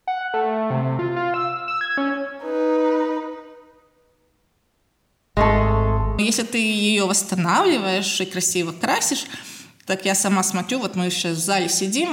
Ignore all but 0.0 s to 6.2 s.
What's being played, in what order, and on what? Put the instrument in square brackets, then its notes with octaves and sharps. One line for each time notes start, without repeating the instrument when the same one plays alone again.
[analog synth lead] F#5
A3
C3
F4
F4
E6
E6
G#6
C#4
[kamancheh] D#4 B4
[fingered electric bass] G#1 [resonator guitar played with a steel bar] G#3 A3 A4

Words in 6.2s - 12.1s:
если ты ее восстанавливаешь и красиво красишь, так я сама смотрю, вот мы сейчас в зале сидим,